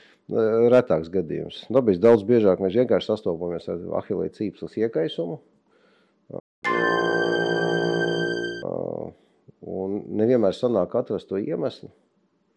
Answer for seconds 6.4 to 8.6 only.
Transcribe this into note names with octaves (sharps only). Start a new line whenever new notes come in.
A#1 E3 C6 G6 A6 C7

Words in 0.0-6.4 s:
retāks gadījums. Dabīs daudz biežāk mēs vienkārši sastopamies ar ahilē cīpslas iekaisumu.